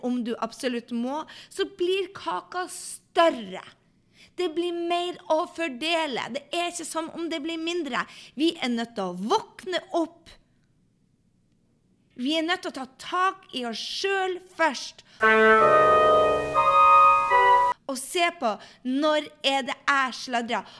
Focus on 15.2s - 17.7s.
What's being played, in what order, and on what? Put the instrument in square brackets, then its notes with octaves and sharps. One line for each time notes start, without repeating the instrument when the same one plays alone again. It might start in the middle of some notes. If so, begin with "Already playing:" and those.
[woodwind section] A3
D2 G2 C#3 D#5
C#5 A#5 C6 D#6
G4 B4 C#5 B5